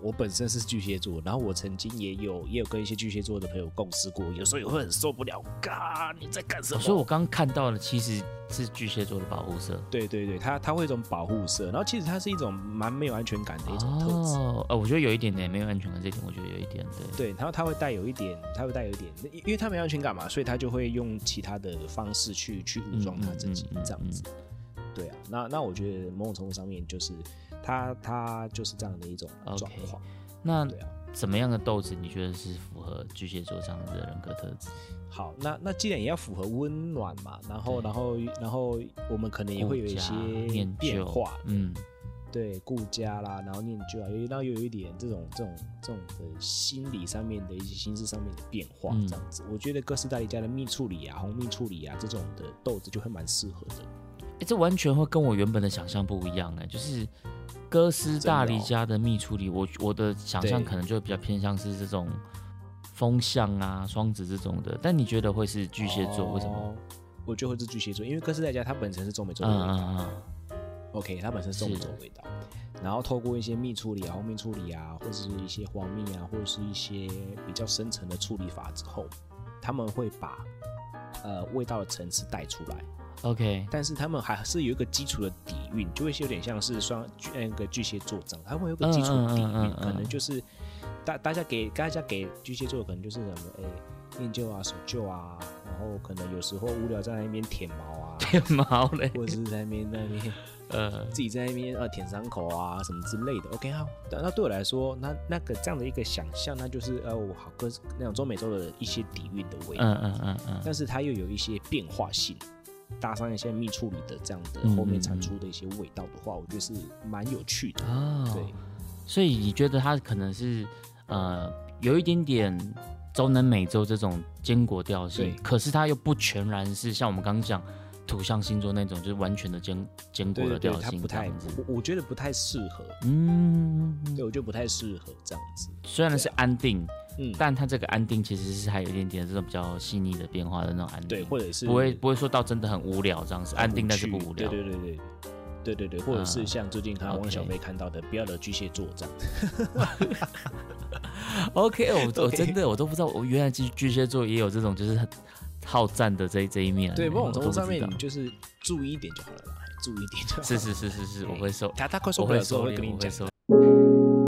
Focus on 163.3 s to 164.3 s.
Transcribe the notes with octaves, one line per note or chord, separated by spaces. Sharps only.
B2 G#3 C#4 G#4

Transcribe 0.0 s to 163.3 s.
我本身是巨蟹座，然后我曾经也有也有跟一些巨蟹座的朋友共事过，有时候也会很受不了，嘎，你在干什么？所以我刚刚看到的其实是巨蟹座的保护色。对对对，它它会有一种保护色，然后其实它是一种蛮没有安全感的一种特质。哦，呃，我觉得有一点点没有安全感，这点我觉得有一点对。对，然后它会带有一点，它会带有一点，因因为它没有安全感嘛，所以它就会用其他的方式去去武装它自己嗯嗯嗯嗯这样子。对啊，那那我觉得某种程度上面就是他他就是这样的一种状况。那对啊，怎么样的豆子你觉得是符合巨蟹座这样的人格特质？好，那那既然也要符合温暖嘛，然后然后然后我们可能也会有一些变化，嗯，对，顾家啦，然后念旧啊，有然后又有一点这种这种这种的心理上面的一些心智上面的变化，嗯这样子，我觉得哥斯达黎加的蜜处理啊、红蜜处理啊这种的豆子就会蛮适合的。哎，这完全会跟我原本的想象不一样哎，就是哥斯大黎加的蜜处理，我我的想象可能就比较偏向是这种风象啊、双子这种的，但你觉得会是巨蟹座？为什么？哦？我觉得会是巨蟹座，因为哥斯达黎加它本身是中美洲嗯的味道、嗯嗯 o k 它本身是中美洲的味道，然后透过一些蜜处理啊、后面处理啊，或者是一些黄蜜啊，或者是一些比较深层的处理法之后，他们会把呃味道的层次带出来。，OK，但是他们还是有一个基础的底蕴，就会是有点像是双巨那个巨蟹座这样，他们有个基础的底蕴，嗯嗯嗯嗯嗯可能就是 大大家给大家给巨蟹座可能就是什么哎念旧啊、守旧啊，然后可能有时候无聊在那边舔毛啊， 舔毛嘞，或者是在那边那边呃， 自己在那边呃舔伤口啊什么之类的。OK 好，那那对我来说，那那个这样的一个想象，那就是呃我好跟那种中美洲的一些底蕴的味道。嗯嗯嗯嗯，但是它又有一些变化性，搭上一些蜜处理的这样的嗯后面产出的一些味道的话，我觉得是蛮有趣的。哦，对，所以你觉得它可能是呃有一点点中南美洲这种坚果调性，可是它又不全然是像我们刚刚讲土象星座那种，就是完全的坚坚果对对对，的调性它不太我我觉得不太适合。嗯，对，我觉得不太适合这样子。虽然是安定，嗯，但它这个安定其实是还有一点点这种比较细腻的变化的那种安定，对，或者是不会不会说到真的很无聊这样子，安定但是不无聊。对对对对。对对对，或者是嗯像最近看到 OK 汪小菲看到的，不要惹巨蟹座这样子。OK，我我真的我都不知道，我原来巨巨蟹座也有这种就是很 好战的这这一面。对，某种程度上面你就是注意一点就好了啦，注意一点就好。是是是是是，我会收，他他快收敛，会跟你讲我会收。